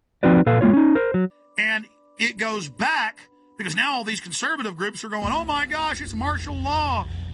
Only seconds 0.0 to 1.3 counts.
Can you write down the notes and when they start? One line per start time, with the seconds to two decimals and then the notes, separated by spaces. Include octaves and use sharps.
0.23 F3 C4 D#4 F#4 B4 D5
0.46 A#2 A4 B4 F5
0.61 G#3 A#3 F4 C#5
0.73 C#4 D#4
0.95 A#4 C5
1.14 F#3